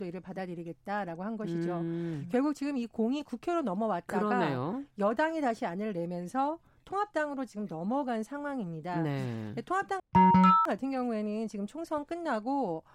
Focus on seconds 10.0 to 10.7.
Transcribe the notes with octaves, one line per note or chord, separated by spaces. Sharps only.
F#3 A#5
F#3
E6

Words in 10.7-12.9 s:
같은 경우에는 지금 총선 끝나고